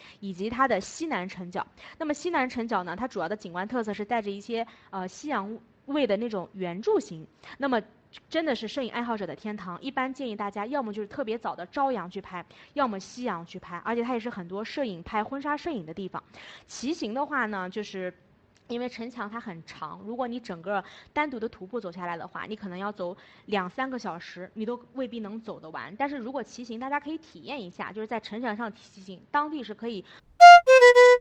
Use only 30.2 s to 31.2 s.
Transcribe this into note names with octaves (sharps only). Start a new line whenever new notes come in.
F5
C5
B4
B4